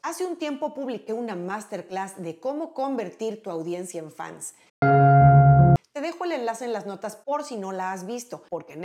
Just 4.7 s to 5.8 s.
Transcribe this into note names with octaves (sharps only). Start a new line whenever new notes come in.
C#3 F5
D2
F3